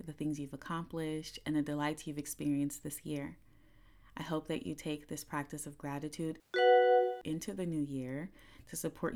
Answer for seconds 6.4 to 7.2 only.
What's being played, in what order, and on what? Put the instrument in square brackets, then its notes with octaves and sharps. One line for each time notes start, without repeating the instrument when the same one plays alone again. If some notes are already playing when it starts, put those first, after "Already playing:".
[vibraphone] F#4 B4 F#5